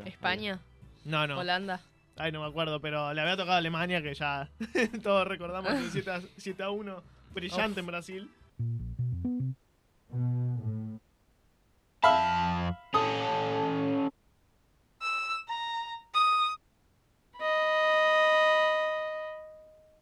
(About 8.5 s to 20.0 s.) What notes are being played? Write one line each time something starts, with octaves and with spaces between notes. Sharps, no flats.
A#2
A#1
B2
F2
B3
C3
B2
A2
F2 E5 F5 A5 B5
C#4 A4 D#6
E6
A#5
D#6
D#5 B5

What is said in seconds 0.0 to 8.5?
era. España, No, no. Holanda. Ay, no me acuerdo, pero le había tocado Alemania, que ya todos recordamos el 7 a, 7 a 1 brillante en Brasil.